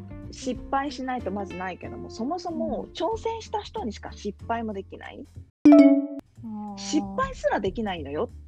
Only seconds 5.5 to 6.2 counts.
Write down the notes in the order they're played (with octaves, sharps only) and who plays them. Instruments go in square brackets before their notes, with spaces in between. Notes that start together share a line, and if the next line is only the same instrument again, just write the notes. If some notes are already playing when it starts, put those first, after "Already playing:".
[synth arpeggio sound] D4
E5
C#4